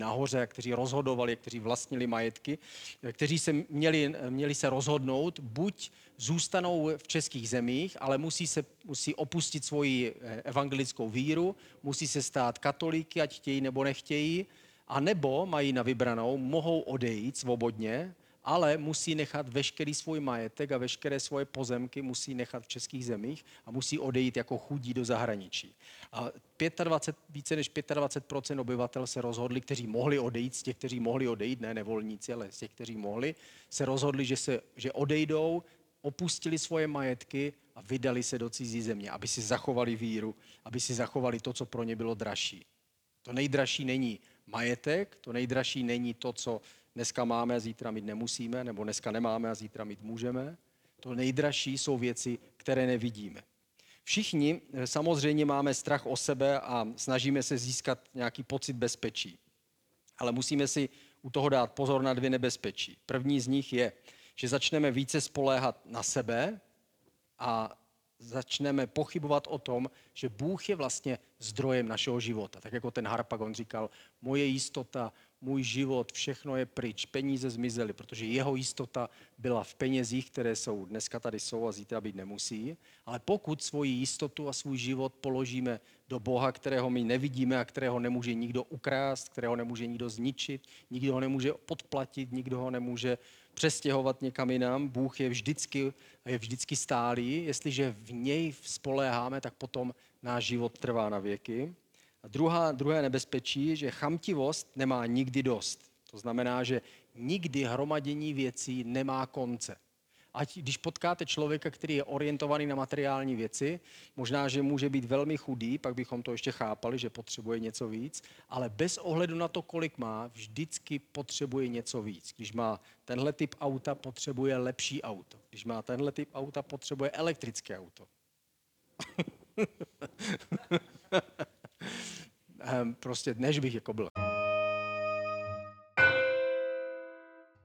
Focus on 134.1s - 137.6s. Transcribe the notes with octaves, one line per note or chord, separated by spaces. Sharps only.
G#2 D#5
E4 C5 F#6 C7 D7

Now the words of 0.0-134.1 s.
nahoře, kteří rozhodovali, kteří vlastnili majetky, eh, kteří se měli, měli se rozhodnout, buď zůstanou v českých zemích, ale musí, se, musí opustit svoji evangelickou víru, musí se stát katolíky, ať chtějí nebo nechtějí, a nebo mají na vybranou, mohou odejít svobodně, ale musí nechat veškerý svůj majetek a veškeré svoje pozemky musí nechat v českých zemích a musí odejít jako chudí do zahraničí. A 25, více než 25% obyvatel se rozhodli, kteří mohli odejít, z těch, kteří mohli odejít, ne nevolníci, ale z těch, kteří mohli, se rozhodli, že, se, že odejdou, opustili svoje majetky a vydali se do cizí země, aby si zachovali víru, aby si zachovali to, co pro ně bylo dražší. To nejdražší není majetek, to nejdražší není to, co dneska máme a zítra mít nemusíme, nebo dneska nemáme a zítra mít můžeme. To nejdražší jsou věci, které nevidíme. Všichni eh, samozřejmě máme strach o sebe a snažíme se získat nějaký pocit bezpečí. Ale musíme si u toho dát pozor na dvě nebezpečí. První z nich je, že začneme více spoléhat na sebe a začneme pochybovat o tom, že Bůh je vlastně zdrojem našeho života. Tak jako ten Harpagon říkal, moje jistota, můj život, všechno je pryč, peníze zmizely, protože jeho jistota byla v penězích, které jsou dneska tady jsou a zítra být nemusí. Ale pokud svoji jistotu a svůj život položíme do Boha, kterého my nevidíme a kterého nemůže nikdo ukrást, kterého nemůže nikdo zničit, nikdo ho nemůže podplatit, nikdo ho nemůže přestěhovat někam jinam. Bůh je vždycky, je vždycky stálý. Jestliže v něj spoléháme, tak potom náš život trvá na věky. A druhá, druhé nebezpečí, že chamtivost nemá nikdy dost. To znamená, že nikdy hromadění věcí nemá konce. Ať když potkáte člověka, který je orientovaný na materiální věci, možná, že může být velmi chudý, pak bychom to ještě chápali, že potřebuje něco víc, ale bez ohledu na to, kolik má, vždycky potřebuje něco víc. Když má tenhle typ auta, potřebuje lepší auto. Když má tenhle typ auta, potřebuje elektrické auto. Ehm, prostě než bych jako byl